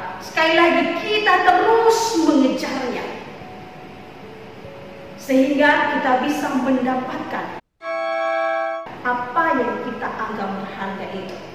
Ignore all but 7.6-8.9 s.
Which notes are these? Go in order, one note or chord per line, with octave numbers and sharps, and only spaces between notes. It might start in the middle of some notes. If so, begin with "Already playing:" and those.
E4 G5 C#6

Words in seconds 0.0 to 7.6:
Sekali lagi kita terus mengejar sehingga kita bisa mendapatkan